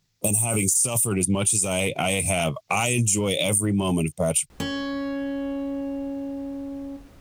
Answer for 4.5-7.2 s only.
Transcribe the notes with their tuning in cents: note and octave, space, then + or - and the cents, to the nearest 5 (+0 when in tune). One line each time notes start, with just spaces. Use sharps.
C#4 +0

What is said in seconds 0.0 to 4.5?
and having suffered as much as I, I have, I enjoy every moment of Patrick